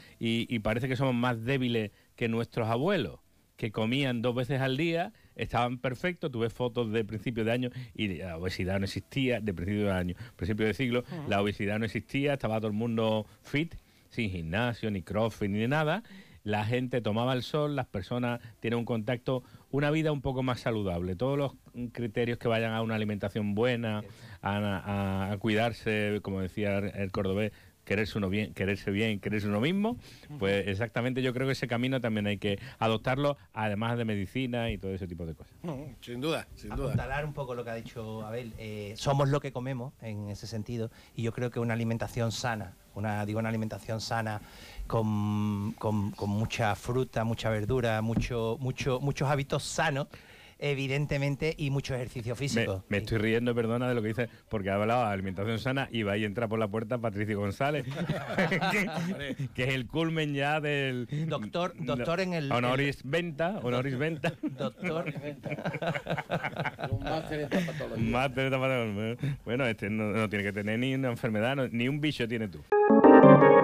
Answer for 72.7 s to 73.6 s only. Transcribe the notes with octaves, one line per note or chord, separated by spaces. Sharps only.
G#4
A3 C#4
C4 D4 D#4 G4 A4 A#4
D3 G3 C4 C#4 C5 D5
G#4 A#4 C#5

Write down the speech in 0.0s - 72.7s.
y, y parece que somos más débiles que nuestros abuelos que comían dos veces al día, estaban perfectos, tuve fotos de principio de año y la obesidad no existía, de principio de año, principio de siglo, la obesidad no existía, estaba todo el mundo fit, sin gimnasio, ni crossfit, ni nada. La gente tomaba el sol, las personas tienen un contacto, una vida un poco más saludable. Todos los criterios que vayan a una alimentación buena, a cuidarse, como decía el cordobés, quererse uno bien, quererse bien, quererse uno mismo, pues exactamente yo creo que ese camino también hay que adoptarlo, además de medicina y todo ese tipo de cosas. No, sin duda, sin duda. Apuntalar un poco lo que ha dicho Abel. eh, somos lo que comemos en ese sentido y yo creo que una alimentación sana, una digo una alimentación sana con, con- con mucha fruta, mucha verdura, mucho, mucho, muchos hábitos sanos. Evidentemente, y mucho ejercicio Me, físico. me estoy riendo, perdona, de lo que dice, porque ha hablado de alimentación sana y va y entra por la puerta Patricio González, que, que es el culmen ya del... Doctor, doctor en el... Honoris venta, honoris venta. Doctor. Un máster en tapatología. Un máster tapatología. Bueno, este no, no tiene que tener ni una enfermedad, no- ni un bicho tiene tú.